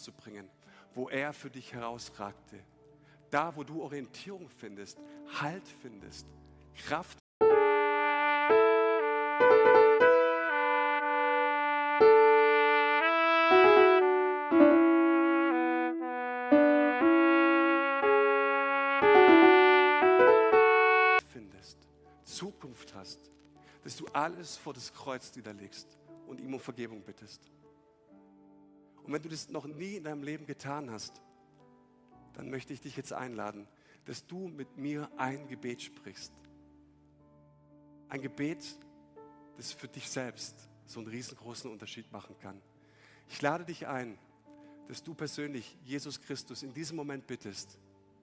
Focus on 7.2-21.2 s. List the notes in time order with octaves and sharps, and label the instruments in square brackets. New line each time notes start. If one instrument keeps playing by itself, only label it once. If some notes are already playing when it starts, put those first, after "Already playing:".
[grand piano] A4
[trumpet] D4 [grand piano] G#4
[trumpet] E4 [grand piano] A4
[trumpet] D4
[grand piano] B4
A4
B4
A4
[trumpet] E4 [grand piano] B4
[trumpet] D4
D4
[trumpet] D4 [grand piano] A4
[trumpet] E4
[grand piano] F#4
G#4
F#4
[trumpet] D4
[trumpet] C#4 [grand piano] E4
[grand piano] D4
E4
[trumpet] B3
B3
[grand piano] D4
[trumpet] C#4 [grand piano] E4
[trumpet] C#4 [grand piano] G#4
[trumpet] D4 [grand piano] G#4
[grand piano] F#4
E4
F#4
[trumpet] E4 [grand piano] F#4
[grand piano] B4
A4
[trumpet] F#4 [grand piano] A4